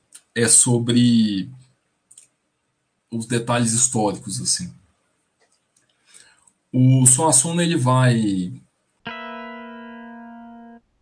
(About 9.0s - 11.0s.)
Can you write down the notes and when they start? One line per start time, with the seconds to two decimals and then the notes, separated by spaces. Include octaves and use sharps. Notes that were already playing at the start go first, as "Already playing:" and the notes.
9.07 A#3 B4 E5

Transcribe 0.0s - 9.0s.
é sobre os detalhes históricos assim. O Suassuna ele vai